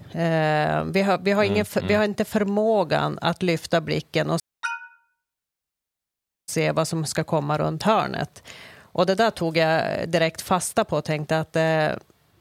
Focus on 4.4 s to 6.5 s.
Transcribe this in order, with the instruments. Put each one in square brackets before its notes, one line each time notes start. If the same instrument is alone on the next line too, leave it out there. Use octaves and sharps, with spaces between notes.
[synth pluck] A#5 F6 F#6 D#7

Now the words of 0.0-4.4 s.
Eh, vi, har, vi, har ingen, mm, vi har inte förmågan att lyfta blicken och